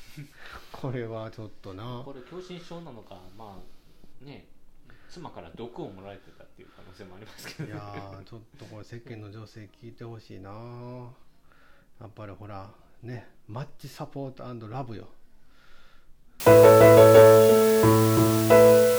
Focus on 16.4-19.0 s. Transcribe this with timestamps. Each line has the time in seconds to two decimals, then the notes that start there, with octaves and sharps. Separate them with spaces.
16.46 A2 B4 E5
16.63 A4 C#5
16.80 A2 B4 E5
16.97 A4 C#5
17.14 A3 A4 C#5
17.49 A3
17.83 A2
18.17 A2
18.50 A3 B4 E5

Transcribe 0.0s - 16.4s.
これはちょっとな。これ狭心症なのかまあね妻から毒をもらえてたっていう可能性もありますけどいやーちょっとこれ世間の女性聞いてほしいな。やっぱりほらねマッチサポートラブよ。